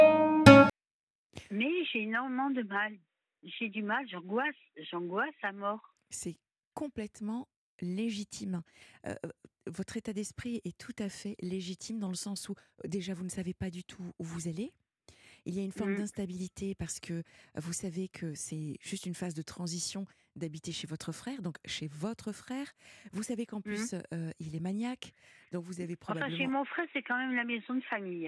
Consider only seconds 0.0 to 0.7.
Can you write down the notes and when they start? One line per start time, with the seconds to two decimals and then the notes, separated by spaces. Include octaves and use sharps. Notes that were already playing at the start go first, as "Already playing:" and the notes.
Already playing: D#4
0.46 C#4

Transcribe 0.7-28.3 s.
Mais j'ai énormément de mal. J'ai du mal, j'angoisse, j'angoisse à mort. c'est complètement légitime. Euh, euh, votre état d'esprit est tout à fait légitime dans le sens où euh, déjà vous ne savez pas du tout où vous allez. Il y a une forme Mhm. d'instabilité parce que vous savez que c'est juste une phase de transition d'habiter chez votre frère, donc chez votre frère. Vous savez qu'en plus euh, il est maniaque, donc vous avez Enfin, probablement. chez mon frère, c'est quand même la maison de famille.